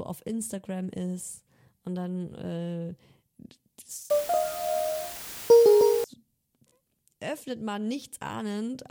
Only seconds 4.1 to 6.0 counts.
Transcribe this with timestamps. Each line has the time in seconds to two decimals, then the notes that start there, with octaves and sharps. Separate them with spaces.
4.11 D5
4.29 F5
4.34 D#5
5.50 A#4
5.66 G#4
5.81 A#4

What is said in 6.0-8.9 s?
öffnet man nichts ahnend